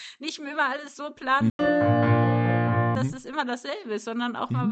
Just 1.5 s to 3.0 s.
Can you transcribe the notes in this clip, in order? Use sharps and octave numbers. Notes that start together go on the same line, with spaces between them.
F3 D4
A#2
A#2
F3
F3
A#2